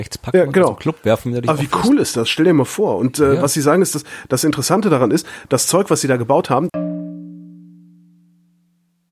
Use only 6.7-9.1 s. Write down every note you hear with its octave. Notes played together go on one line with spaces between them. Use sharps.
F3 D4 C#5 D#5